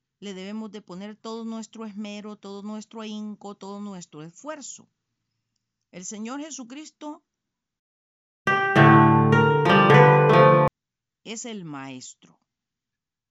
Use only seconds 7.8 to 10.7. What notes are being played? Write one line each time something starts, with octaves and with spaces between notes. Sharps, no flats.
G4
A2 D3 A3
A#4
F3 G3
D3 B4
F3 A3